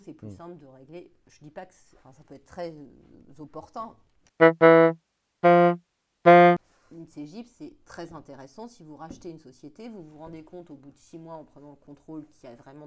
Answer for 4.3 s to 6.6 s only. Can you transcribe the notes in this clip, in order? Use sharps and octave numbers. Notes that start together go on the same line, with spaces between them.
E3
E3
F3
F3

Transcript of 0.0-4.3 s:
c'est plus mm. simple de régler. Je ne dis pas que ça peut être très euh, opportun.